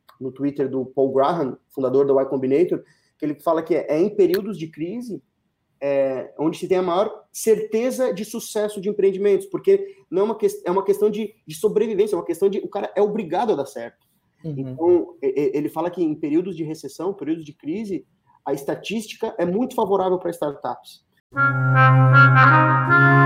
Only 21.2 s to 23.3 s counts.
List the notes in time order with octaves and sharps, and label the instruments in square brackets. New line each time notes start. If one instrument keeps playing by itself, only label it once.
[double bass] C3 [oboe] C#4
[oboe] C4
C#4
C4
C#4
D#4
[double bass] C#3 [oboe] F4